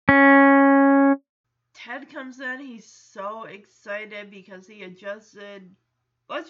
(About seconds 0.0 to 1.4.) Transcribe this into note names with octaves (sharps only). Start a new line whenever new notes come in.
C#4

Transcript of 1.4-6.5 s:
Ted comes in. He's so excited because he adjusted. Let's